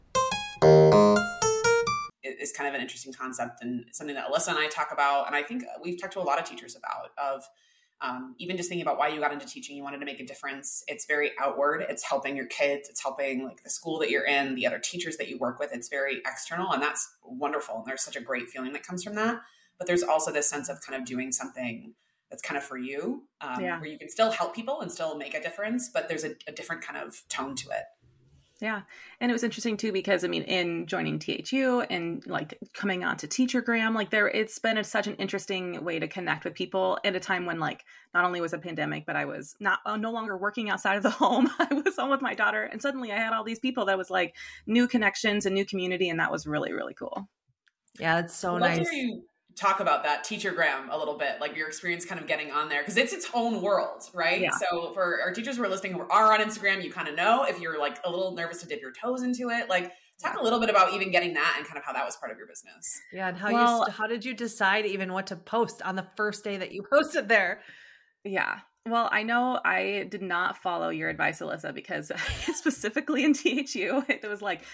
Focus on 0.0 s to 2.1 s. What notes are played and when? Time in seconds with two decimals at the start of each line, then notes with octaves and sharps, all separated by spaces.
0.15 C5
0.32 G#5
0.62 D#2
0.92 G#2
1.16 F5
1.42 A4
1.64 A#4
1.87 D6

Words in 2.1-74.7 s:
is kind of an interesting concept and something that Alyssa and I talk about, and I think we've talked to a lot of teachers about of um, even just thinking about why you got into teaching you wanted to make a difference. It's very outward. It's helping your kids. It's helping like the school that you're in the other teachers that you work with. It's very external and that's wonderful. And there's such a great feeling that comes from that. But there's also this sense of kind of doing something that's kind of for you um, yeah. where you can still help people and still make a difference but there's a, a different kind of tone to it yeah. And it was interesting too because I mean in joining THU and like coming on to Teachergram, like there it's been a, such an interesting way to connect with people at a time when like not only was a pandemic, but I was not uh, no longer working outside of the home. I was home with my daughter and suddenly I had all these people that was like new connections and new community and that was really really cool. Yeah, it's so nice talk about that teachergram a little bit like your experience kind of getting on there because it's its own world right? Yeah. so for our teachers who are listening who are on instagram you kind of know if you're like a little nervous to dip your toes into it like talk a little bit about even getting that and kind of how that was part of your business. Yeah and how well, you how did you decide even what to post on the first day that you posted there? Yeah well, I know I did not follow your advice, Alyssa, because specifically in THU, it was like,